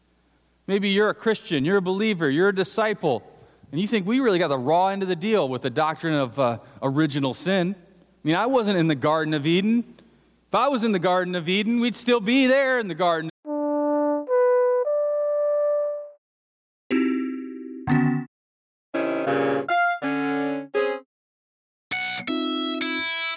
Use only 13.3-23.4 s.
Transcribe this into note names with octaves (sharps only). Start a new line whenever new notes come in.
D4
B4
D5
C4 D#4 E4 F#4 G4
D3 D#3 B3 C#4 F#4
C3 D#3 C#4 E4
G2 A#2 C#3
F5
D3 C#4
C4 C#4 G#4
B1 F#5
C4 D#4 F4 E5
E4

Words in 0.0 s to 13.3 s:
Maybe you're a Christian, you're a believer, you're a disciple, and you think we really got the raw end of the deal with the doctrine of uh, original sin. I mean, I wasn't in the Garden of Eden. If I was in the Garden of Eden, we'd still be there in the Garden